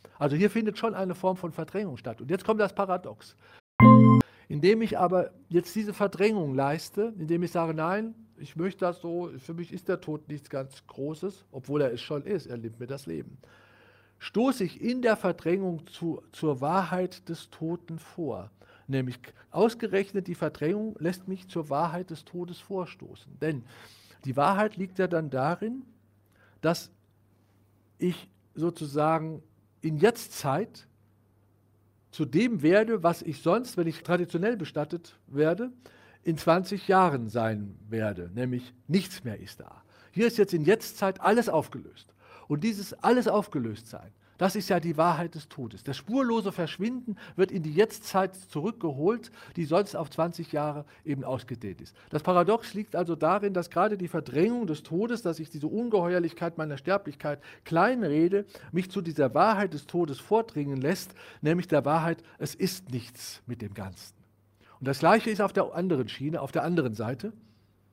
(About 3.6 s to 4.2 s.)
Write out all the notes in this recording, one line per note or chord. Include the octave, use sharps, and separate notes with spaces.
B2 A3 C4 C6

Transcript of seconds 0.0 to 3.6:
Also hier findet schon eine Form von Verdrängung statt. Und jetzt kommt das Paradox.